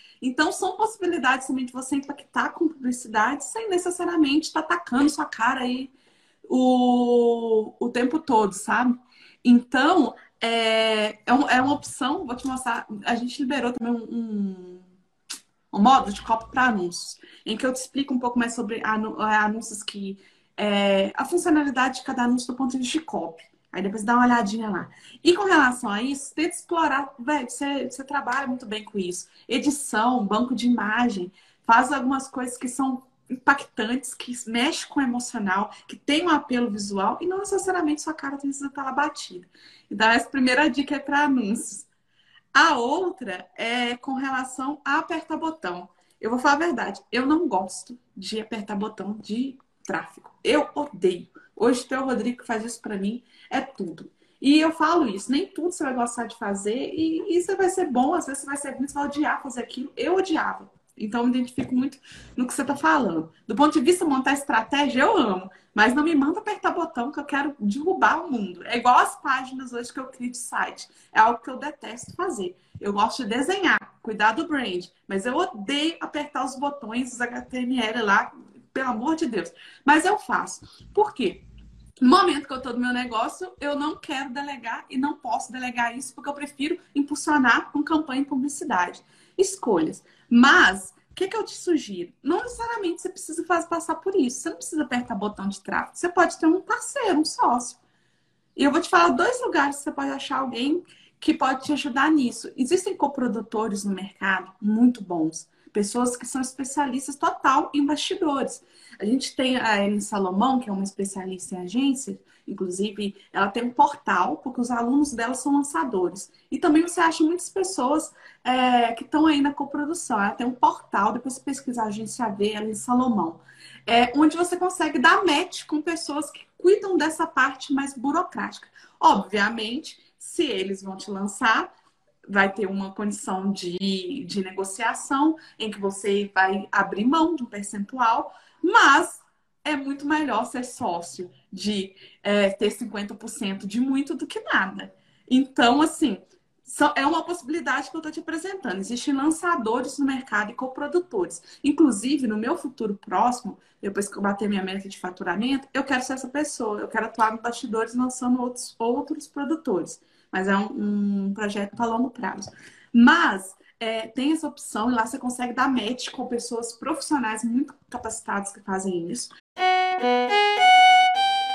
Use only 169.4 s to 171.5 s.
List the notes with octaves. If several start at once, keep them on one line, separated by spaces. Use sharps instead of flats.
F#4
B3
G#4
F#5
G5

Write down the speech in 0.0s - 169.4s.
Então, são possibilidades também de você impactar com publicidade sem necessariamente estar tá atacando sua cara aí o, o tempo todo, sabe? Então, é, é, é uma opção, vou te mostrar. A gente liberou também um, um, modo de copy para anúncios, em que eu te explico um pouco mais sobre é, anúncios que. É, a funcionalidade de cada anúncio do ponto de vista de copy. Aí depois dá uma olhadinha lá. E com relação a isso, tenta explorar, velho, você, você trabalha muito bem com isso. Edição, banco de imagem, faz algumas coisas que são impactantes, que mexem com o emocional, que tem um apelo visual e não necessariamente sua cara precisa estar lá batida. Então, essa primeira dica é para anúncios. A outra é com relação a apertar botão. Eu vou falar a verdade, eu não gosto de apertar botão de tráfego. Eu odeio. Hoje o Rodrigo que faz isso para mim, é tudo. E eu falo isso, nem tudo você vai gostar de fazer e isso vai ser bom, às vezes você vai ser ruim, você vai odiar fazer aquilo. Eu odiava. Então, eu me identifico muito no que você está falando. Do ponto de vista montar estratégia, eu amo. Mas não me manda apertar botão que eu quero derrubar o mundo. É igual as páginas hoje que eu crio de site. É algo que eu detesto fazer. Eu gosto de desenhar, cuidar do brand. Mas eu odeio apertar os botões, os HTML lá, pelo amor de Deus. Mas eu faço. Por quê? No momento que eu estou no meu negócio, eu não quero delegar e não posso delegar isso porque eu prefiro impulsionar com campanha e publicidade. Escolhas. Mas, o que, que eu te sugiro? Não necessariamente você precisa fazer, passar por isso. Você não precisa apertar botão de tráfego. Você pode ter um parceiro, um sócio. E eu vou te falar dois lugares que você pode achar alguém que pode te ajudar nisso. Existem coprodutores no mercado muito bons pessoas que são especialistas total em bastidores. A gente tem a Ellen Salomão, que é uma especialista em agência, inclusive ela tem um portal, porque os alunos dela são lançadores. E também você acha muitas pessoas é, que estão aí na coprodução. Ela tem um portal, depois você pesquisar a agência V, Ellen Salomão, é, onde você consegue dar match com pessoas que cuidam dessa parte mais burocrática. Obviamente, se eles vão te lançar, vai ter uma condição de, de negociação em que você vai abrir mão de um percentual, mas é muito melhor ser sócio de é, ter 50% de muito do que nada. Então, assim, é uma possibilidade que eu estou te apresentando. Existem lançadores no mercado e coprodutores. Inclusive, no meu futuro próximo, depois que eu bater minha meta de faturamento, eu quero ser essa pessoa. Eu quero atuar no bastidores lançando outros, outros produtores mas é um, um projeto para longo prazo. Mas é, tem essa opção e lá você consegue dar match com pessoas profissionais muito capacitadas que fazem isso.